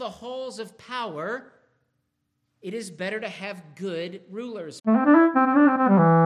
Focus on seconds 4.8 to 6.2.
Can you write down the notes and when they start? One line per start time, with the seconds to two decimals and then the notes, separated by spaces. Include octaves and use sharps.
4.87 A3
4.96 C4
5.05 D4
5.15 E4
5.36 C4
5.46 C4
5.56 D4
5.67 C4
5.78 C4
5.88 G3
5.98 E3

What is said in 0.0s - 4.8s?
the halls of power, it is better to have good rulers.